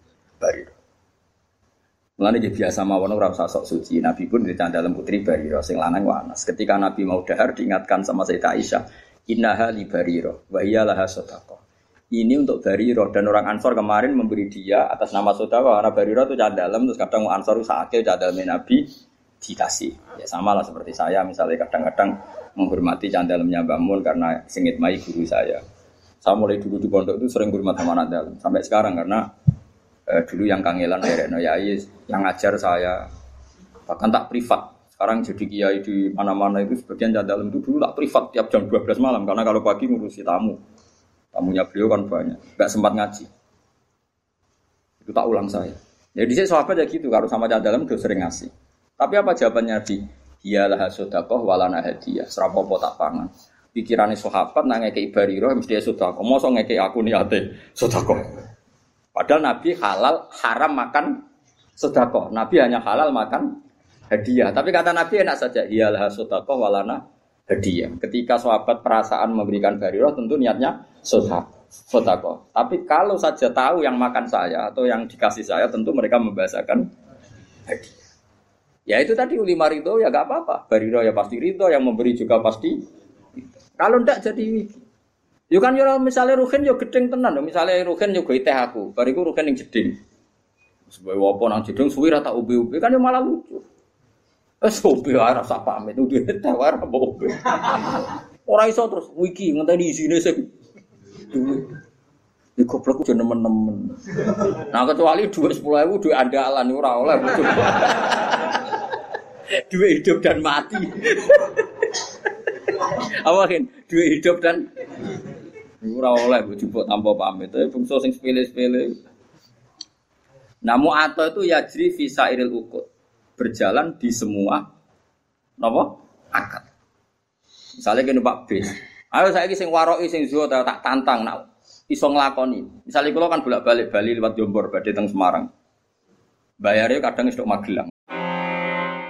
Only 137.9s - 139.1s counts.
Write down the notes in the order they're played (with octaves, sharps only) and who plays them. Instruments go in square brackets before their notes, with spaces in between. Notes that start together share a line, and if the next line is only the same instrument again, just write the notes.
[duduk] F3 [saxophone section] F#3 C4 [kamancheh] D#4 G4